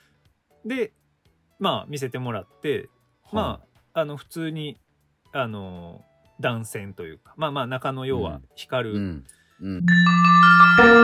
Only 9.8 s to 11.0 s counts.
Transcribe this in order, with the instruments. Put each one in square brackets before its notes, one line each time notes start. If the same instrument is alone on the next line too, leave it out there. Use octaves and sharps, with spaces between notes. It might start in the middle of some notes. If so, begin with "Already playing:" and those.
Already playing: [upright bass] F3
[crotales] A6
D6
D6
F6
D6
[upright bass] A#3 [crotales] A6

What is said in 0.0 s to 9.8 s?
で、まあ、見せてもらって、まあ、あの、普通に、あの、断線というか、まあまあ、中の要は光る